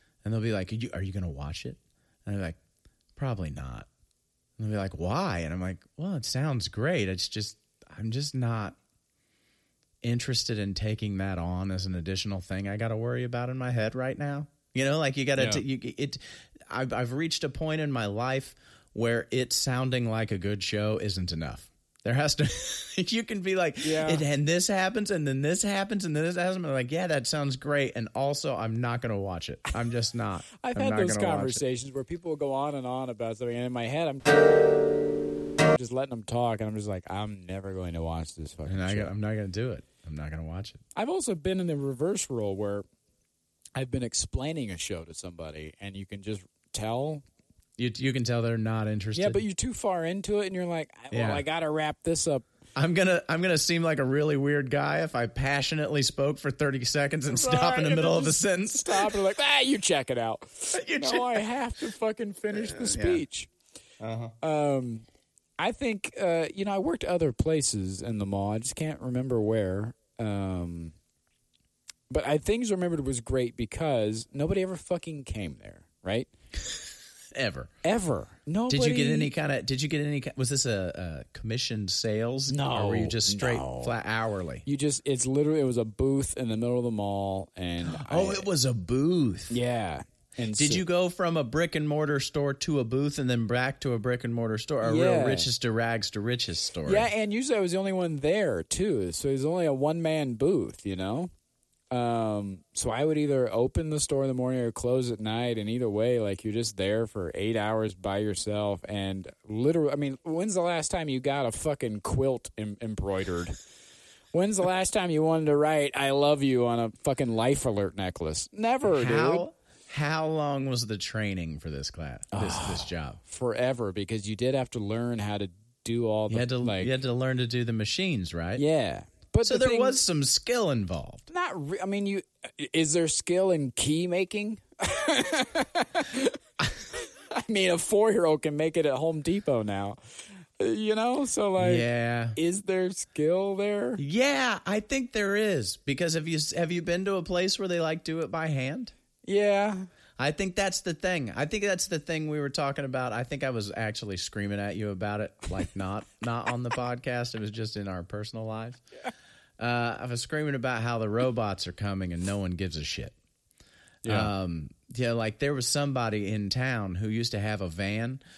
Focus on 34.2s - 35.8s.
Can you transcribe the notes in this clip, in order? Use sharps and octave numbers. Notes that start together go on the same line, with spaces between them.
D3 F#3 A#3 D#4 G4
D#3 F#3 A#3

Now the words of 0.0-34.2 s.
and they'll be like, "Are you, are you going to watch it?" And I'm like, "Probably not." And they'll be like, "Why?" And I'm like, "Well, it sounds great. It's just I'm just not interested in taking that on as an additional thing I got to worry about in my head right now." You know, like you got to Yeah. you it. I've I've reached a point in my life where it sounding like a good show isn't enough. There has to, you can be like, Yeah. and this happens, and then this happens, and then this happens. I'm like, yeah, that sounds great. And also, I'm not going to watch it. I'm just not. I've I'm had not those gonna watch it. conversations where people will go on and on about something, and in my head, I'm